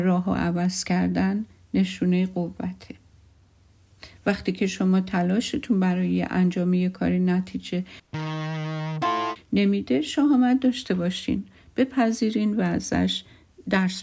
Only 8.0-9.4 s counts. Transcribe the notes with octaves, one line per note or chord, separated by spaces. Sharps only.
D#3
E4 F4 A4